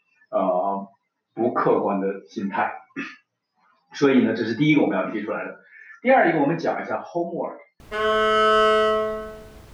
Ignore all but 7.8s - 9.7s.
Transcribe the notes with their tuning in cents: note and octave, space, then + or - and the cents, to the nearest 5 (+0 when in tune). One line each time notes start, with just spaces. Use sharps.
A3 -30